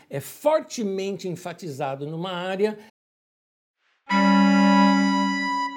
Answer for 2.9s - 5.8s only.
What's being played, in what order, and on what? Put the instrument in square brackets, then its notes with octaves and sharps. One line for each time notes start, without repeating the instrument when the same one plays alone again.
[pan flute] G3 [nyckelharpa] C#4 [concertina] B5